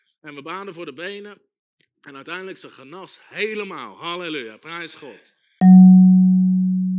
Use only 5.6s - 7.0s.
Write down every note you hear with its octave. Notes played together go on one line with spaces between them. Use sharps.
F#3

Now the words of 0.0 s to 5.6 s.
En we baden voor de benen. En uiteindelijk ze genas helemaal. Halleluja, prijs God.